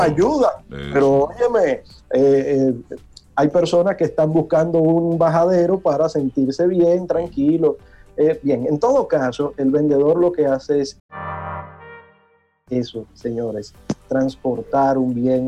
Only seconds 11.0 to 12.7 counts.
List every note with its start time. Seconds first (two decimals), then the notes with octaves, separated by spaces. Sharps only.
11.11 F2 D#3 G3 D5
11.80 A#4